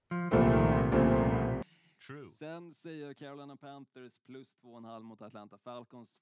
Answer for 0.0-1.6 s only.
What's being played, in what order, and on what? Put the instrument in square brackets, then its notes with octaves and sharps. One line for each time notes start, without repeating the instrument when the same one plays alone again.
[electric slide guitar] F3
[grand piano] C2 A#2 F3 A3 C4 [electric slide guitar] E3
[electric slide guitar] D#3
C3
[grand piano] C2 A#2 F3 A3 C4 [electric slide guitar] C#3
[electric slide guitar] C3
B2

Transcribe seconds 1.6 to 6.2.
True. Sen säger Carolina Panthers plus 2,5 mot Atlanta Falcons.